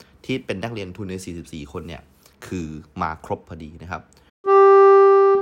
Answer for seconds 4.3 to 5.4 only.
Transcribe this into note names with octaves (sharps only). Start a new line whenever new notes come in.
G4